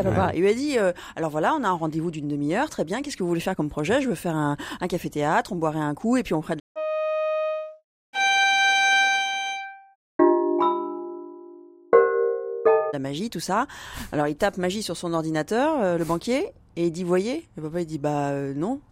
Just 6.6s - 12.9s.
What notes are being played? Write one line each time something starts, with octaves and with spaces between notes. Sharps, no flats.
D#5
G5 G6
D4 F4 G4 D#5
G#5 B5 E6
G4 A#4 C5 D5 F#5
A4 D#5 G5 A5